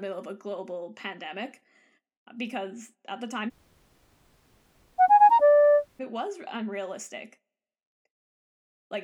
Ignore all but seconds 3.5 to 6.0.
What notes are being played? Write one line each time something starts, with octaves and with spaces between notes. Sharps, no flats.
F#5
G#5
G#5
A#5
D5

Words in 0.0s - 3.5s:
middle of a global pandemic because at the time